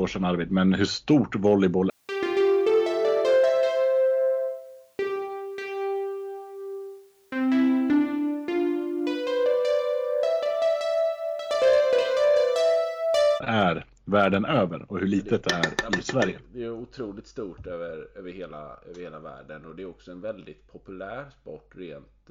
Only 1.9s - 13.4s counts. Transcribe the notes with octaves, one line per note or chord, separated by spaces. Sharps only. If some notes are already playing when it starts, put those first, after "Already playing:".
G4
F4
G4
A4
E5
D5
C5
E5
C5
G4
G4
C4
E4
D4
F4
B4
C5
D5
D5
E5
D5
E5
E5
E5
D5
C5
D5
B4
C5
D5
D5
E5
D5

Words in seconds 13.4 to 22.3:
är världen över och hur litet det är i Sverige. Det är otroligt stort över, över, hela, över hela världen och det är också en väldigt populär sport rent